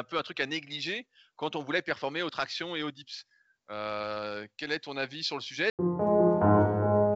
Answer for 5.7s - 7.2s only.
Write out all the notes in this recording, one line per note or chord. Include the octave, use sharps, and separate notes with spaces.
F3
G#3
F3
G#2
G#2
G#3